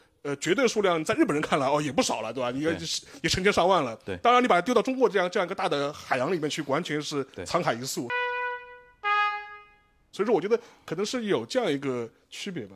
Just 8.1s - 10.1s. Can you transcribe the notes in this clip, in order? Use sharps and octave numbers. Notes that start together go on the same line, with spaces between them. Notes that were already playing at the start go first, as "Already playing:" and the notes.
Already playing: B4
G#4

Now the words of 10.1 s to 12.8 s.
所以说，我觉得可能是有这样一个区别吧。